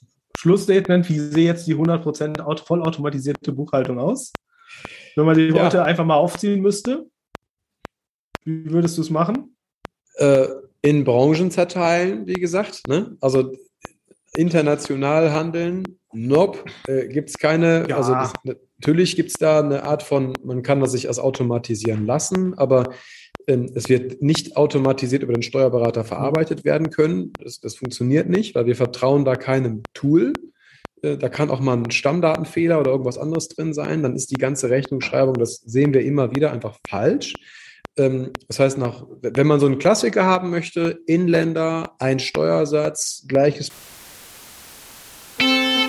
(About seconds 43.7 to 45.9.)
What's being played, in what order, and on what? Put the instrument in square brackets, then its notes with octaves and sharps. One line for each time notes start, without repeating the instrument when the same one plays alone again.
[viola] C4 [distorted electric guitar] A4